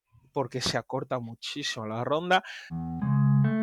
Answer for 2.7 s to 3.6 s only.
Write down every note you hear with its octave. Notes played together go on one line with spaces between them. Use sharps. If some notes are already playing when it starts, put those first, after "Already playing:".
Already playing: E2
C#3 G#3
A3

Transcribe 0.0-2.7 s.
porque se acorta muchísimo la ronda.